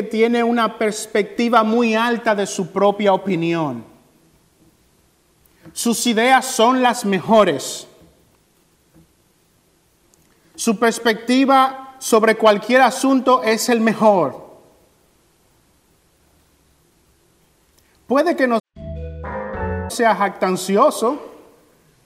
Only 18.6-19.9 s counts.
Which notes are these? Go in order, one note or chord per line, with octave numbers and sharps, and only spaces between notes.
D#2 E5
B4
G3 G#3 A#3 C5
F2 F#3 G3 A4 A5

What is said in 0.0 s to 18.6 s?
tiene una perspectiva muy alta de su propia opinión. Sus ideas son las mejores. Su perspectiva sobre cualquier asunto es el mejor. Puede que no